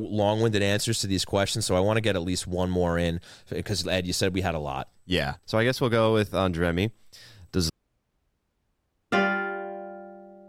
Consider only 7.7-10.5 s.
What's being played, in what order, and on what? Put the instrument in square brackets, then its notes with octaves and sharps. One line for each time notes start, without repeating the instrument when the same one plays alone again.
[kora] G3 F4 D5 F5